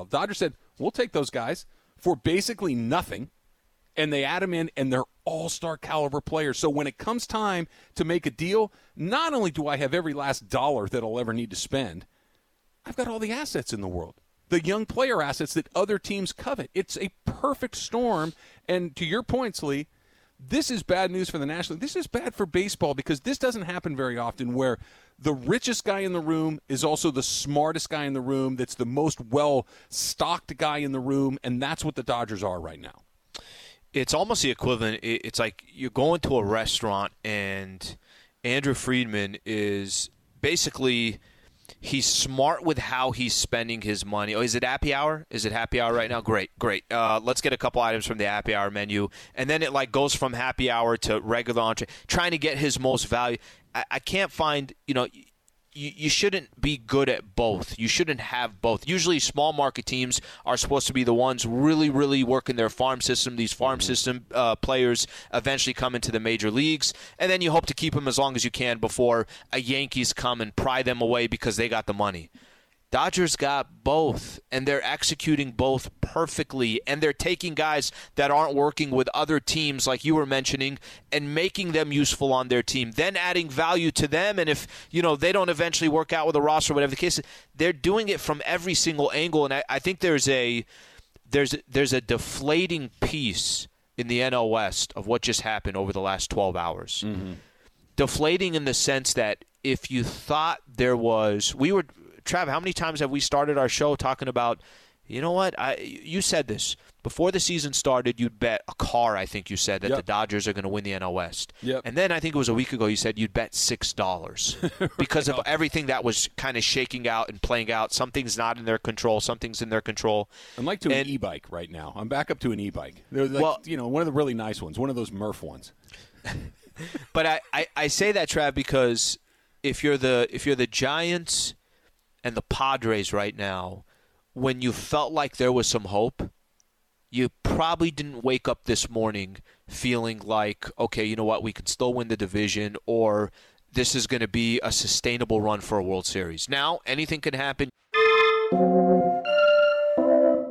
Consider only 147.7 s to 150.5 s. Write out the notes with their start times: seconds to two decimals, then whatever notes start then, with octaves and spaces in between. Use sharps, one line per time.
147.94 A4 C6 D#6 A6
148.52 F#3 C4 F5
149.25 D5 F6
149.97 C4 E4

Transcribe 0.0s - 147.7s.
Dodgers said, "We'll take those guys for basically nothing," and they add them in, and they're all-star caliber players. So when it comes time to make a deal, not only do I have every last dollar that I'll ever need to spend, I've got all the assets in the world. The young player assets that other teams covet. It's a perfect storm. And to your points, Lee, this is bad news for the National League. This is bad for baseball because this doesn't happen very often where the richest guy in the room is also the smartest guy in the room, that's the most well stocked guy in the room, and that's what the Dodgers are right now. It's almost the equivalent. It's like you're going to a restaurant and Andrew Friedman is basically he's smart with how he's spending his money. Oh, is it happy hour? Is it happy hour right now? Great, great. Uh, let's get a couple items from the happy hour menu, and then it like goes from happy hour to regular entree, trying to get his most value. I, I can't find you know you, you shouldn't be good at both. You shouldn't have both. Usually, small market teams are supposed to be the ones really, really working their farm system. These farm mm-hmm. system uh, players eventually come into the major leagues, and then you hope to keep them as long as you can before a Yankees come and pry them away because they got the money. Dodgers got both, and they're executing both perfectly. And they're taking guys that aren't working with other teams, like you were mentioning, and making them useful on their team, then adding value to them. And if you know they don't eventually work out with a roster, whatever the case, they're doing it from every single angle. And I, I think there's a there's there's a deflating piece in the NL West of what just happened over the last 12 hours. Mm-hmm. Deflating in the sense that if you thought there was, we were Trav, how many times have we started our show talking about, you know what? I you said this before the season started. You'd bet a car. I think you said that yep. the Dodgers are going to win the NL West. Yep. And then I think it was a week ago. You said you'd bet six dollars because of everything that was kind of shaking out and playing out. Something's not in their control. Something's in their control. I'm like to and, an e-bike right now. I'm back up to an e-bike. They're like, well, you know, one of the really nice ones. One of those Murph ones. but I, I, I say that Trav because if you're the if you're the Giants and the Padres right now, when you felt like there was some hope, you probably didn't wake up this morning feeling like, okay, you know what, we can still win the division or this is going to be a sustainable run for a World Series. Now, anything can happen.